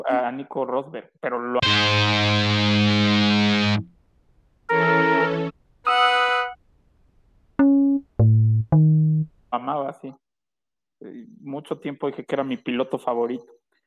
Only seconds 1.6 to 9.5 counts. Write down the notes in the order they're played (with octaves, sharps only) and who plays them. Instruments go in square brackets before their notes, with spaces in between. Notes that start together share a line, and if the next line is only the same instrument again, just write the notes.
[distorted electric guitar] G#2 C5
[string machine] E3 C#4 A4 [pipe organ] A#4
[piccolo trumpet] B4 [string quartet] F#5 [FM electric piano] D#6 E6
[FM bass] C#4
A2
D#3